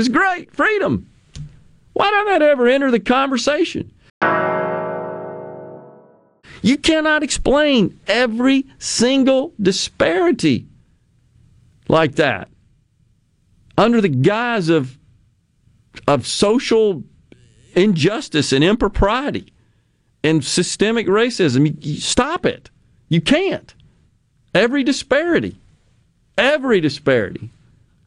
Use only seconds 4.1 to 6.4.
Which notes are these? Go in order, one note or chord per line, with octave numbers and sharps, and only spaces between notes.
C#2 A2 C#3 E3 F#3 A#3